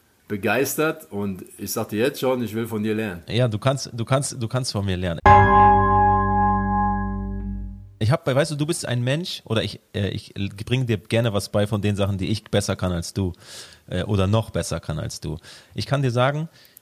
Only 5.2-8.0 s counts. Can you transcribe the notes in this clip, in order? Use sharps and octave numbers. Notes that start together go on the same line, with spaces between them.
G#1 G2 G3 G#5 C6 G#6